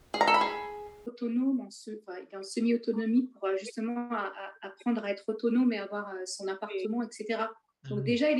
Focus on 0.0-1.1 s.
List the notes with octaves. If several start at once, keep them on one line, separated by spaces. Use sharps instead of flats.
G#4
A#5
A4
B5
G#4